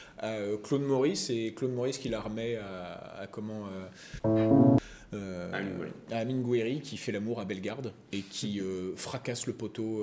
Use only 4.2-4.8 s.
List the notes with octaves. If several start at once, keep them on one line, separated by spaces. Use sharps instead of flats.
A2
C#3
B2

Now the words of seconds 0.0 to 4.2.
à euh, Claude Maurice, et Claude Maurice qui la remet à, à comment euh,